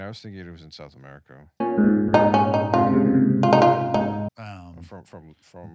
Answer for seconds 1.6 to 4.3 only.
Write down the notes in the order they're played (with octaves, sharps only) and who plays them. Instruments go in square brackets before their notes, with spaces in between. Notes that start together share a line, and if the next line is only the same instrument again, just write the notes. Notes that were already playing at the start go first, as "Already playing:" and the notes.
Already playing: [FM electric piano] A#2 [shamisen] C#4
[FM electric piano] G#2
A#2
G#2
[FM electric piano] A#2 [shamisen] D#4
[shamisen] C#4
D#4
[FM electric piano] G#2 C3 [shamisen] F4
[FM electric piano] C#3
G#2 C3
A#2
G#2 C3
[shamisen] F4
D#4
F4
[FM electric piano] G#2 [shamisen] D#4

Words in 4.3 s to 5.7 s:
Um, From from from.